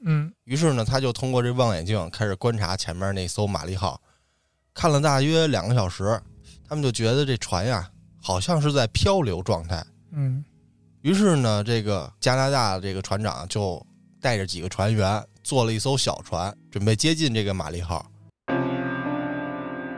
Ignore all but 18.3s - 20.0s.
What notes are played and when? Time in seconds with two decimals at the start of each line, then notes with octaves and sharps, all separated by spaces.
18.48 C#2 C3 F3 C#4
19.06 D4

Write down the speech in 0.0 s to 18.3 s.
嗯于是呢，他就通过这望远镜开始观察前面那艘玛丽号，看了大约两个小时，他们就觉得这船呀好像是在漂流状态。嗯于是呢，这个加拿大的这个船长就带着几个船员坐了一艘小船，准备接近这个玛丽号。